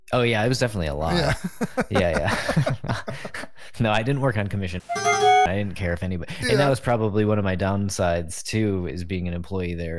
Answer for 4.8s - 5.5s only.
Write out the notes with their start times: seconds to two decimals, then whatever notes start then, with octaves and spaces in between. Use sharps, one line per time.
4.89 F5
4.96 G4
5.04 G#4 F5
5.13 G4
5.20 G#4 F#5